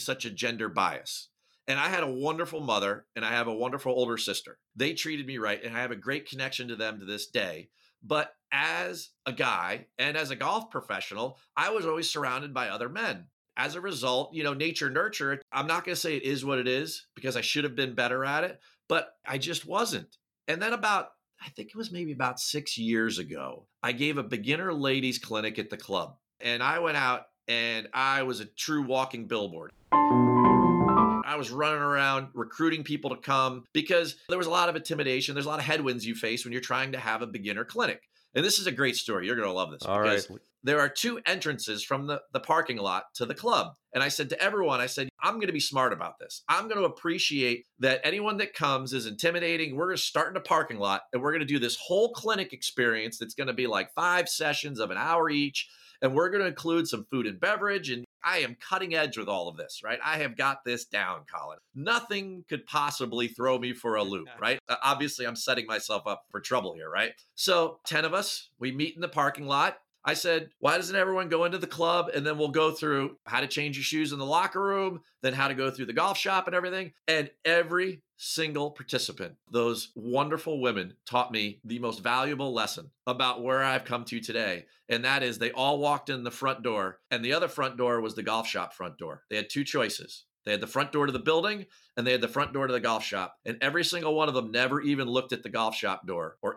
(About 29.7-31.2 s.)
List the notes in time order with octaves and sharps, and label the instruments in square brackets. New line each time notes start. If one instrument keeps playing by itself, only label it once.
[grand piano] D4 [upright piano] A5 C6
[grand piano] B2
B2
[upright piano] B5
[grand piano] C2 [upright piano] A5 C6
[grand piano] F3
C2
[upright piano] E6
[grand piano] A3 [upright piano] B5 D6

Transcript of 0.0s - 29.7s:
such a gender bias. And I had a wonderful mother and I have a wonderful older sister. They treated me right and I have a great connection to them to this day. But as a guy and as a golf professional, I was always surrounded by other men. As a result, you know, nature nurture, I'm not going to say it is what it is because I should have been better at it, but I just wasn't. And then about I think it was maybe about six years ago, I gave a beginner ladies clinic at the club. And I went out and I was a true walking billboard.